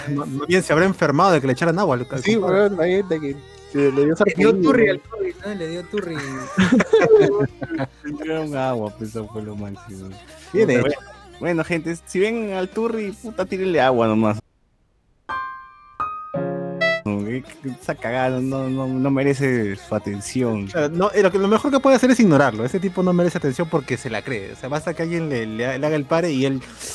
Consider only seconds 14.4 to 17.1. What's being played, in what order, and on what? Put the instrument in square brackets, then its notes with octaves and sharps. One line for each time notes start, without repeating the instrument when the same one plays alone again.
[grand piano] C6 D6 G6
D#6
C#3 F3 C#4
[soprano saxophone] E5